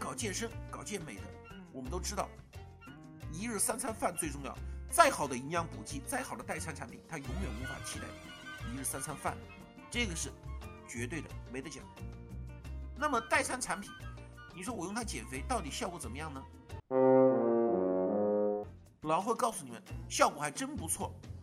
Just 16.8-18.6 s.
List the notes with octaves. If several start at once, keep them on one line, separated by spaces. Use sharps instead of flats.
C3
A#2
F#2
G#2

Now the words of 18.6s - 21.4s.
老会告诉你们，效果还真不错，